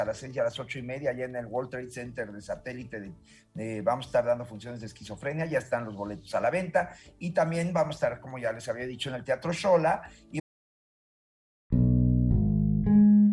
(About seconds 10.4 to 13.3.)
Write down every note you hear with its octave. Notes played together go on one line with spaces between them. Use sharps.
B1
G#1
G#3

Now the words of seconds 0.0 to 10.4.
a las seis y a las ocho y media, allá en el World Trade Center de satélite. De, vamos a estar dando funciones de esquizofrenia, ya están los boletos a la venta. Y también vamos a estar, como ya les había dicho, en el Teatro Shola. Y